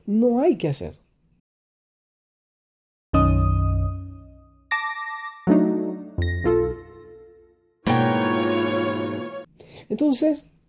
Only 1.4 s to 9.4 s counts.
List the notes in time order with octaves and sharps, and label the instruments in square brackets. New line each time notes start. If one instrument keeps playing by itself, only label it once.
[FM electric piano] B1 F#2 D#3 C#4 D#5 D#6
[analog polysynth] A5 D6 A#6
F#3 A3 D4 D#4
F2 A#6
B1 F4 A4
[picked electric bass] G#2 [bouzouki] B2 A#4 G5 [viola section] E3 F4 C#5 [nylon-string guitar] A#3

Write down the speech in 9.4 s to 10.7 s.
Entonces,